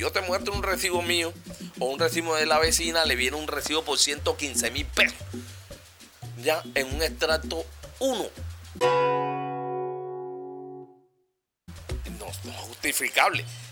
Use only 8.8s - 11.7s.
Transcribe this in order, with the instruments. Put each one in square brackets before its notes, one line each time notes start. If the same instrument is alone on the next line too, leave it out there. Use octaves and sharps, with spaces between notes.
[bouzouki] C#3 F#4 B4